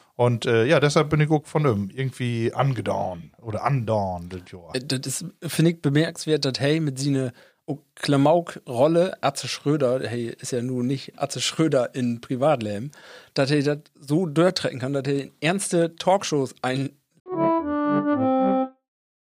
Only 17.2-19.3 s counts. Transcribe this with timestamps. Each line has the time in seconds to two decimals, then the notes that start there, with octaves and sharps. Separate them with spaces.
17.29 F#4
17.34 D3 F#3 A3 E4
17.61 E2 D4
17.87 D3 G3
18.02 D4
18.13 A2 C4
18.40 G3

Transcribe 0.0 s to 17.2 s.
Und äh, ja, deshalb bin ich auch von ihm irgendwie angedauert oder das Jahr. Äh, Das ist, finde ich, bemerkenswert, dass hey mit seine Klamauk-Rolle, Atze Schröder, hey, ist ja nun nicht Atze Schröder in Privatleben, dass er das so durchtrecken kann, dass er in ernste Talkshows ein,